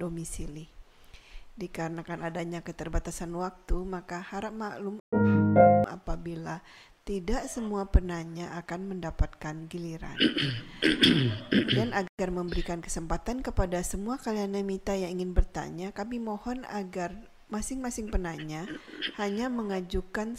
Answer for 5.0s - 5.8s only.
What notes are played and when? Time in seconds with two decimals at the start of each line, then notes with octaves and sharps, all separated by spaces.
5.12 G#2 A#4
5.34 D#3
5.56 D#3 C5 F5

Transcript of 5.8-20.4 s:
apabila tidak semua penanya akan mendapatkan giliran. Dan agar memberikan kesempatan kepada semua kalian mita yang ingin bertanya, kami mohon agar masing-masing penanya hanya mengajukan